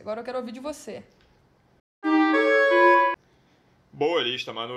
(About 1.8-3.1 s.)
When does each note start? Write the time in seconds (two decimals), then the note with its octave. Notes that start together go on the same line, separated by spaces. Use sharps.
2.04 D#4 G4
2.33 A4 C#5 G#6
2.70 F4 B4